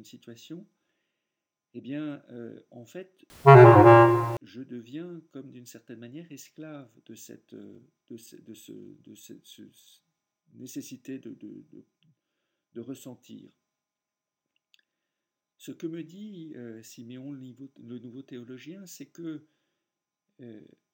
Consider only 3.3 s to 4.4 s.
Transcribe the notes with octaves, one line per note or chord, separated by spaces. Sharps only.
C#3
B2
A#2
G#2
A#2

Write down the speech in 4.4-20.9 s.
je deviens comme d'une certaine manière esclave de, cette, de, ce, de, ce, de nécessité de, ressentir. Ce que me dit euh, Siméon, le, nouveau théologien, c'est que, euh,